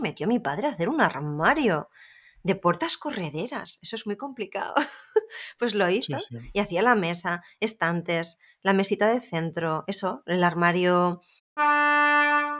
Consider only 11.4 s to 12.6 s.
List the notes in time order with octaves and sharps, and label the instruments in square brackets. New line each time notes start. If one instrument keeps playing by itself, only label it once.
[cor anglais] D4